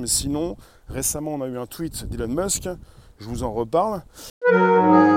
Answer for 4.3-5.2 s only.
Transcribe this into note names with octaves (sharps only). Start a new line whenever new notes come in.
B4
F#3 A#4
G#2
G#4